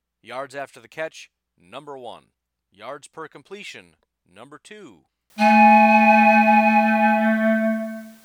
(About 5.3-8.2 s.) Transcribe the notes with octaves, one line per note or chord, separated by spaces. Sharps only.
A3 G#5